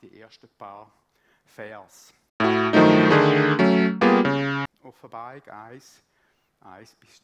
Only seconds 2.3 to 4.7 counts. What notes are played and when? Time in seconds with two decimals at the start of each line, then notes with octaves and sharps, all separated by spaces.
2.40 A2 E4 F#4
2.73 G2 D#3 F3 F#3 A3 D#4
3.10 D3 D#3 A3 D4 G#4
3.59 F#3 A3 C#4
4.01 G3 A#3 B3 F4 G4 G#4
4.25 C#3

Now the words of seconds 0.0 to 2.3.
die ersten paar Vers.